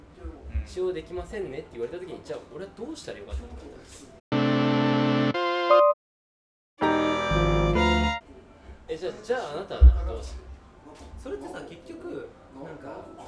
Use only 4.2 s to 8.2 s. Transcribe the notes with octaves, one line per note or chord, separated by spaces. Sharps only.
C3 A3 D4
F4 C5
D5 C6 D#6
E1 D#4 G4 D5 A#5
G#1 F3
D2 B4 F5 A#5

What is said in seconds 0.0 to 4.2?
一応できませんねって言われた時にじゃあ俺はどうしたらよかったのか